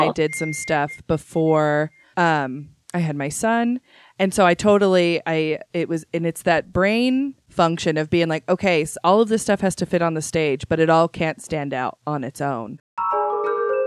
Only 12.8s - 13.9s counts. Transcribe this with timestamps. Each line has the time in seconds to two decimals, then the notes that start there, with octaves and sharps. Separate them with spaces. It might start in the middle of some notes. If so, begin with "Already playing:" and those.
12.98 A#5 B5 C#6 E6 F6
13.10 G#4 D5 G#5 B5 F6
13.30 A#4 D6
13.44 G#4 A#4 B5 D6 F6 G6
13.69 C5 E7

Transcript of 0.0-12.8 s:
and i did some stuff before um i had my son and so i totally i it was and it's that brain function of being like, okay, so all of this stuff has to fit on the stage, but it all can't stand out on its own.